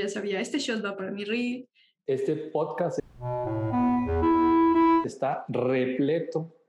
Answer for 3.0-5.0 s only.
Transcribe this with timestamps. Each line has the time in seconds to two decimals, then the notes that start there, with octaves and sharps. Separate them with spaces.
3.18 B2
3.46 A2
3.73 B3
4.06 E2
4.22 E4
4.75 E4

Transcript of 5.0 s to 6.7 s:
está repleto